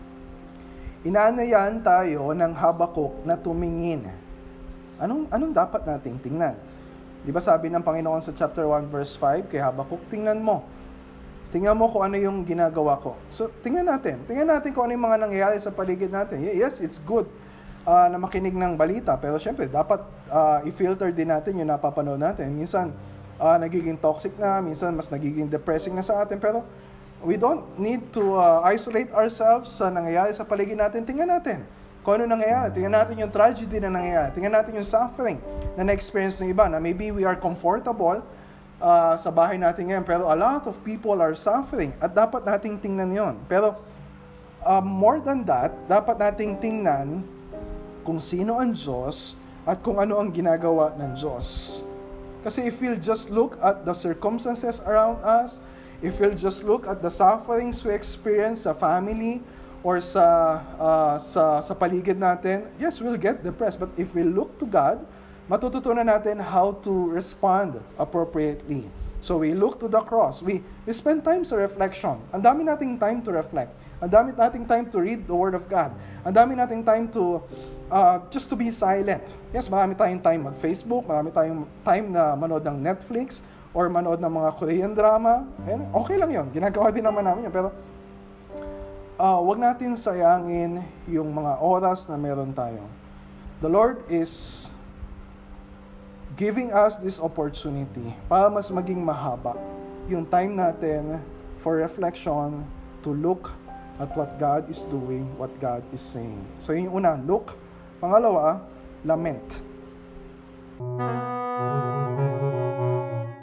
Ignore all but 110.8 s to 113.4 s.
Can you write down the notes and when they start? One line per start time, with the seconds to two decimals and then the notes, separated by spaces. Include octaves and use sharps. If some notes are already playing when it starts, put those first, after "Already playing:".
Already playing: B2
110.99 B3
111.06 A#3
111.13 B3
111.58 B2
111.69 C#3
111.80 B2
111.92 C#3
112.05 B2
112.16 C#3 C#4
112.28 B2
112.39 C#3
112.51 B2
112.76 B2
113.05 A#2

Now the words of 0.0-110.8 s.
Inaanayan tayo ng Habakkuk na tumingin. Anong, anong dapat nating tingnan? Di ba sabi ng Panginoon sa chapter 1 verse 5 kay Habakkuk, tingnan mo. Tingnan mo kung ano yung ginagawa ko. So, tingnan natin. Tingnan natin kung ano yung mga nangyayari sa paligid natin. Yes, it's good uh, na makinig ng balita. Pero syempre, dapat uh, i-filter din natin yung napapanood natin. Minsan, uh, nagiging toxic na, minsan mas nagiging depressing na sa atin. Pero we don't need to uh, isolate ourselves sa nangyayari sa paligid natin. Tingnan natin kung ano nangyayari. Tingnan natin yung tragedy na nangyayari. Tingnan natin yung suffering na na-experience ng iba. Na maybe we are comfortable uh, sa bahay natin ngayon, pero a lot of people are suffering. At dapat nating tingnan yon. Pero uh, more than that, dapat nating tingnan kung sino ang Diyos at kung ano ang ginagawa ng Diyos. Kasi if we'll just look at the circumstances around us, if we'll just look at the sufferings we experience sa family or sa uh, sa sa paligid natin, yes, we'll get depressed. But if we look to God, matututunan natin how to respond appropriately. So we look to the cross. We we spend time sa reflection. Ang dami nating time to reflect. Ang dami nating time to read the Word of God. Ang dami nating time to uh, just to be silent. Yes, marami tayong time mag-Facebook, marami tayong time na manood ng Netflix, or manood ng mga Korean drama. And okay lang yon Ginagawa din naman namin yun. Pero uh, wag natin sayangin yung mga oras na meron tayo. The Lord is giving us this opportunity para mas maging mahaba yung time natin for reflection to look at what God is doing, what God is saying. So yun yung una, look. Pangalawa, lament.